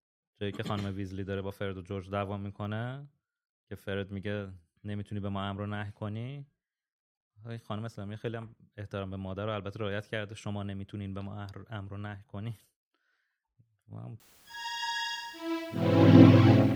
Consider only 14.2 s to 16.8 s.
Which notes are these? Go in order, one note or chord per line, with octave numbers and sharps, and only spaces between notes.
A#5 G#6
E4
G#2 B2 E3 C4 C#4 E4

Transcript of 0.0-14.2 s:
جایی که خانم ویزلی داره با فرد و جورج دعوا می‌کنه که فرد میگه نمی‌تونی به ما امر و نه کنی. خانم اسلامی خیلی هم احترام به مادر رو البته رعایت کرده شما نمی‌تونین به ما امر و نه کنی. هم